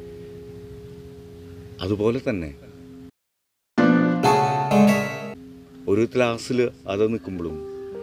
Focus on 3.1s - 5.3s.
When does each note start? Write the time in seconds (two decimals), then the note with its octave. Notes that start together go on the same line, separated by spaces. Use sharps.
3.78 F3 B3 D4
4.23 C#3 A3 F#4 G#4 A5
4.71 D3 G#3 A3
4.87 A#4 C#5 E5